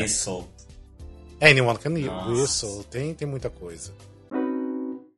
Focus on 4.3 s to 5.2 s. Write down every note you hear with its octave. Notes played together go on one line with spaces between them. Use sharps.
C4 C#4 D#4 F#4 B4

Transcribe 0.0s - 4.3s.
Whistle. É, Anyone Can Nossa. Whistle, tem, tem muita coisa.